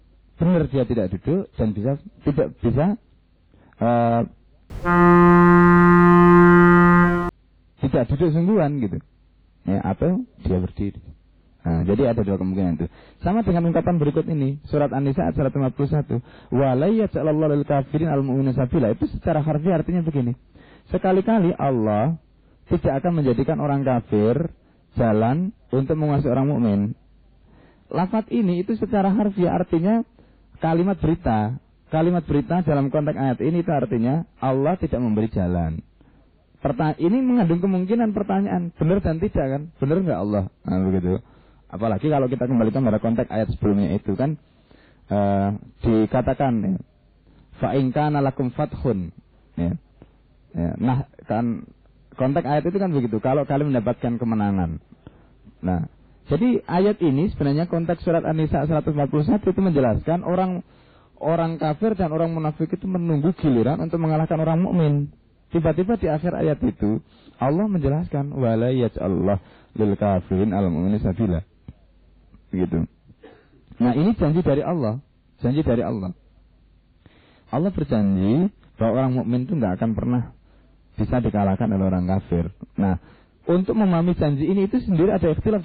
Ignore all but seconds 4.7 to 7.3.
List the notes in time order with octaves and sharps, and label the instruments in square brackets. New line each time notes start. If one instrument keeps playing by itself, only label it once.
[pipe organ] F3 [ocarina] F4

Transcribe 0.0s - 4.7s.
benar dia tidak duduk dan bisa tidak bisa uh,